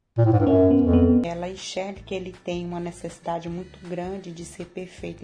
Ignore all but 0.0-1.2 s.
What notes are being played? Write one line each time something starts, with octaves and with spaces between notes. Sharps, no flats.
A#2
A2
G#2
G2
F#2 C#4
B3
F2
B3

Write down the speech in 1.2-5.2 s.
ela enxerga que ele tem uma necessidade muito grande de ser perfeito